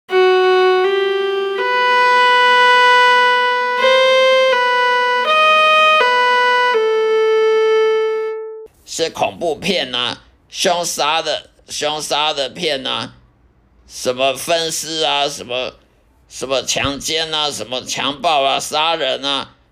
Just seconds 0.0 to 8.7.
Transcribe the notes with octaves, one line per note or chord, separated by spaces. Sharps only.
F#4
G4
B4
C5
B4
D#5
B4
A4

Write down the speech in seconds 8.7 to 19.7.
些恐怖片呐、凶杀的凶杀的片呐。什么分尸啊，什么什么强奸啊，什么强暴啊，杀人啊，